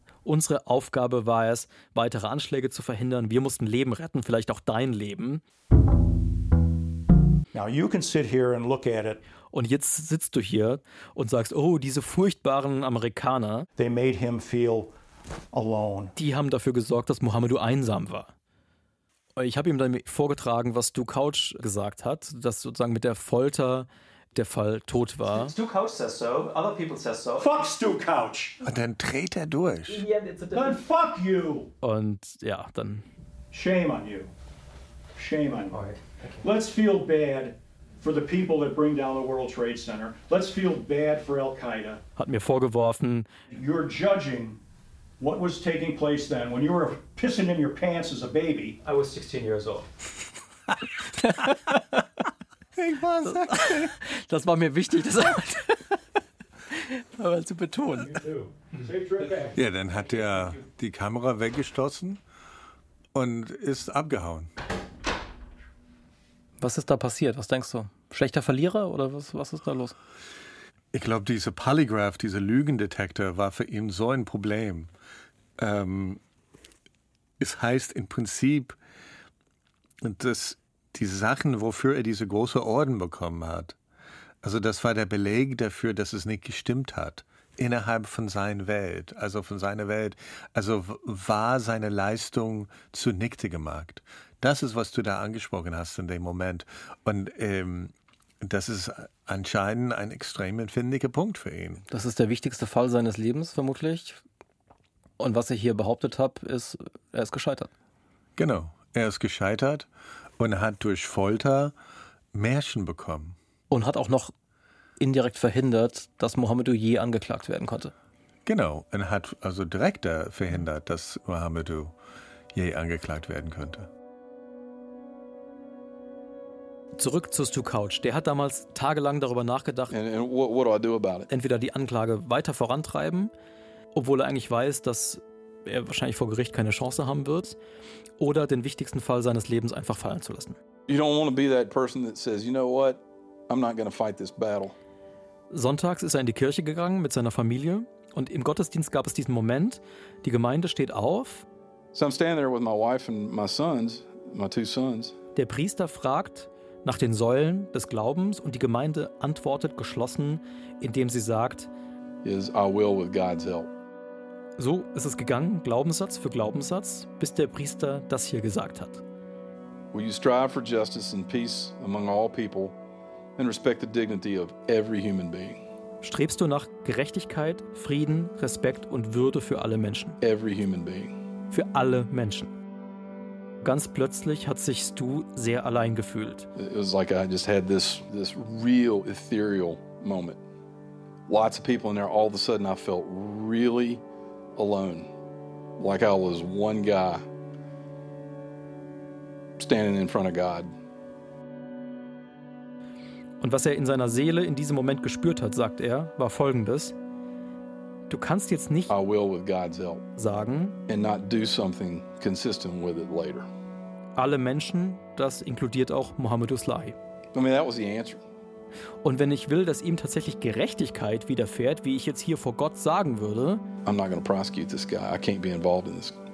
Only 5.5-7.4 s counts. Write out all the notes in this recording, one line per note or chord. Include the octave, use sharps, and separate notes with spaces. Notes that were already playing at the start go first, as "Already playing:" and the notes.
C2 F2 G#2 C#3
G#1 E2
E2
A#1 D3 F3